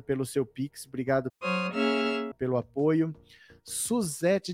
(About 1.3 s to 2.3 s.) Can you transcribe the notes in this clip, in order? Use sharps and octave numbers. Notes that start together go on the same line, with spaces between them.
F#3 C5 C#5 D#6 F6
A#3 C#4 G#4 E5 E6 F6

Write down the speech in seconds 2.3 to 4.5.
pelo apoio. Suzete